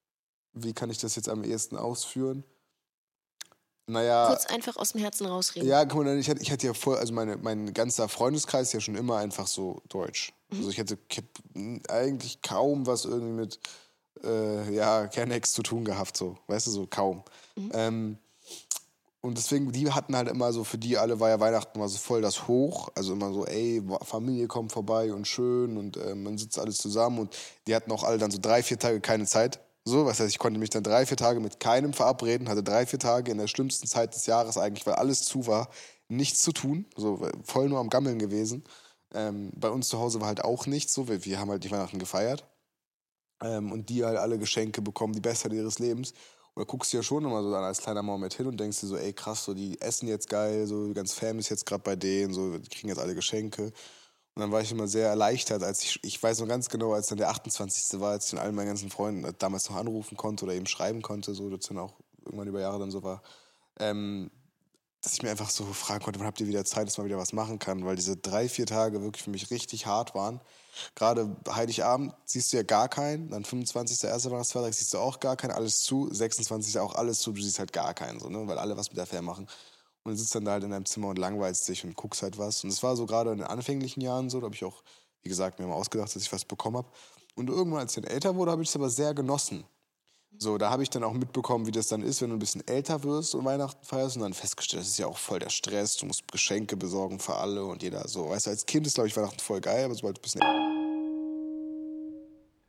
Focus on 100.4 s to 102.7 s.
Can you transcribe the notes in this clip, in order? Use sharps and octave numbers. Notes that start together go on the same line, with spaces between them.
D#4 C#5 G#5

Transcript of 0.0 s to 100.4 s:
Wie kann ich das jetzt am ehesten ausführen? Naja. Kurz einfach aus dem Herzen rausreden. Ja, guck mal, ich hatte, ich hatte ja voll, also meine, mein ganzer Freundeskreis ist ja schon immer einfach so deutsch. Mhm. Also ich hätte ich eigentlich kaum was irgendwie mit äh, ja, Kernex zu tun gehabt, so. Weißt du, so kaum. Mhm. Ähm, und deswegen, die hatten halt immer so, für die alle war ja Weihnachten mal so voll das Hoch. Also immer so, ey, Familie kommt vorbei und schön und äh, man sitzt alles zusammen. Und die hatten auch alle dann so drei, vier Tage keine Zeit. So, was heißt, ich konnte mich dann drei, vier Tage mit keinem verabreden, hatte drei, vier Tage in der schlimmsten Zeit des Jahres eigentlich, weil alles zu war, nichts zu tun. So, voll nur am Gammeln gewesen. Ähm, bei uns zu Hause war halt auch nichts so, wir, wir haben halt die Weihnachten gefeiert. Ähm, und die halt alle Geschenke bekommen, die Beste ihres Lebens. Und da guckst du ja schon immer so dann als kleiner mit hin und denkst dir so, ey krass, so die essen jetzt geil, so die ganze ist jetzt gerade bei denen, so die kriegen jetzt alle Geschenke. Und dann war ich immer sehr erleichtert, als ich, ich weiß noch ganz genau, als dann der 28. war, als ich dann allen meinen ganzen Freunden damals noch anrufen konnte oder eben schreiben konnte, so das dann auch irgendwann über Jahre dann so war, ähm, dass ich mir einfach so fragen konnte, wann habt ihr wieder Zeit, dass man wieder was machen kann, weil diese drei, vier Tage wirklich für mich richtig hart waren. Gerade Heiligabend siehst du ja gar keinen, dann 25. erster Weihnachtsfeiertag siehst du auch gar keinen, alles zu, 26. auch alles zu, du siehst halt gar keinen, so, ne? weil alle was mit der Fair machen. Und du sitzt dann da halt in deinem Zimmer und langweilst dich und guckst halt was. Und es war so gerade in den anfänglichen Jahren so, da habe ich auch, wie gesagt, mir mal ausgedacht, dass ich was bekommen habe. Und irgendwann, als ich dann älter wurde, habe ich es aber sehr genossen. So, da habe ich dann auch mitbekommen, wie das dann ist, wenn du ein bisschen älter wirst und Weihnachten feierst und dann festgestellt, das ist ja auch voll der Stress, du musst Geschenke besorgen für alle und jeder so. Weißt du, als Kind ist, glaube ich, Weihnachten voll geil, aber sobald du ein bisschen